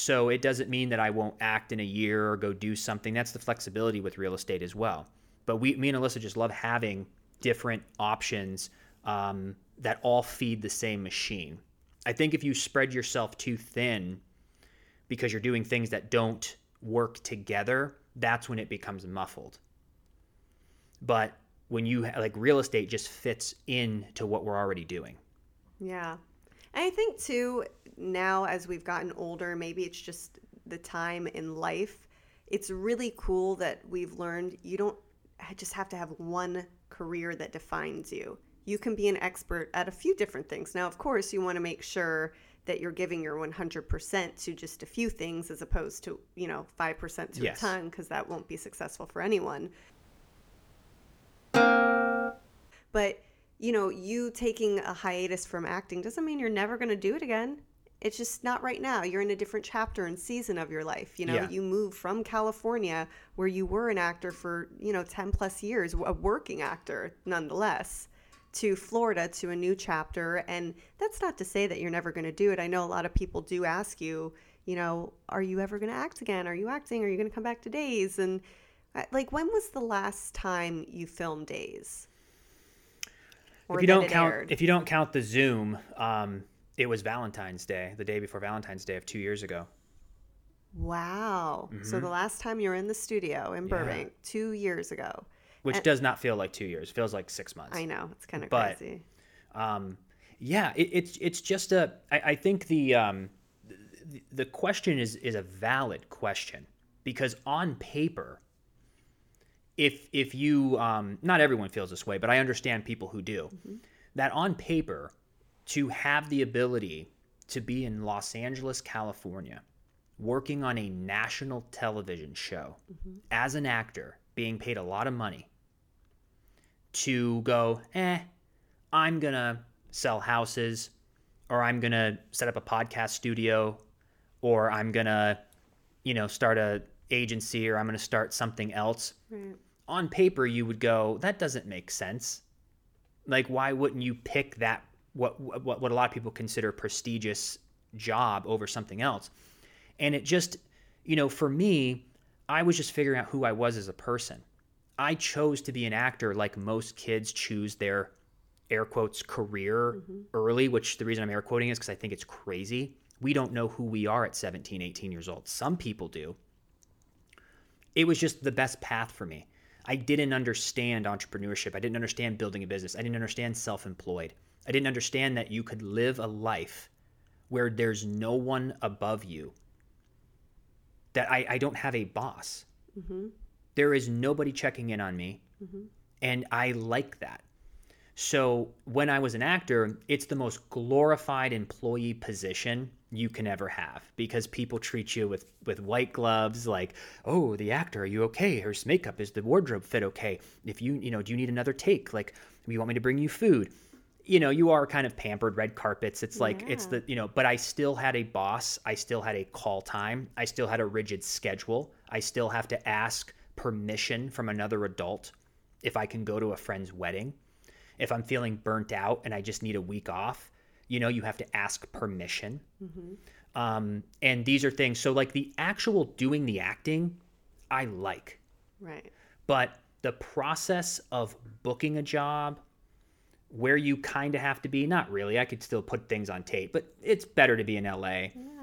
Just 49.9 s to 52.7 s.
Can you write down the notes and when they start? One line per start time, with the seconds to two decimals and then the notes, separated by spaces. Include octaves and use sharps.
51.54 A#3 C4